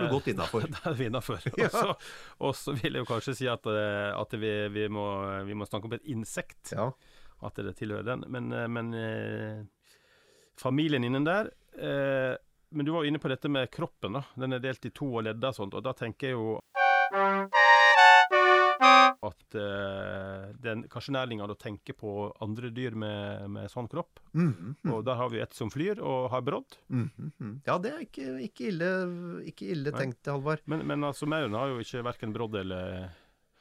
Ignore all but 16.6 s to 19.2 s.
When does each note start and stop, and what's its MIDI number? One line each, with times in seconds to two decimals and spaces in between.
16.76 17.04 73
16.76 17.04 78
16.76 17.04 79
17.12 17.41 55
17.54 17.93 72
17.54 17.93 74
17.54 17.93 80
17.54 17.93 82
17.94 18.21 73
17.94 18.21 78
17.94 18.21 80
17.94 18.21 81
18.32 18.72 66
18.32 18.72 74
18.81 19.07 60
18.81 19.07 73
18.81 19.07 79
18.81 19.07 86
18.81 19.07 87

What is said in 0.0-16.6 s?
du godt innafor. der er vi innafor. Og så vil jeg jo kanskje si at, at vi, vi, må, vi, må, snakke om et insekt. Ja. At det tilhører den. Men, men uh, familien innen der men du var jo inne på dette med kroppen. da, Den er delt i to og ledda og sånt. og Da tenker jeg jo